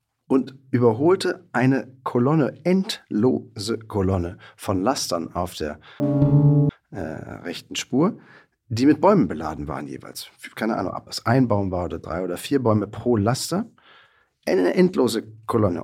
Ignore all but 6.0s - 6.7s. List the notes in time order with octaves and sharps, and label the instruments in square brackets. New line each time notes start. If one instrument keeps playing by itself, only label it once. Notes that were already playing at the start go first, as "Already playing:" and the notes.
Already playing: [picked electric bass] C#3 [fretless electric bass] A3 D4
[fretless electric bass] D3